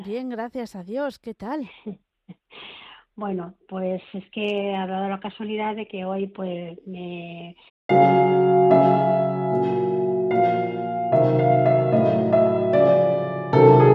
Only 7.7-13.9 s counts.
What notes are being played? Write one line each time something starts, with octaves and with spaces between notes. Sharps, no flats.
C#3 F#3 F5
C#3 F#3 E5
A#2 F#3
A#2 F3 F5
C3 D#3 F#3 E5
F5
E5
A2 F#3 D#5
E5
C#3 F3 D5
C3 D#3 F#3 A4
G#4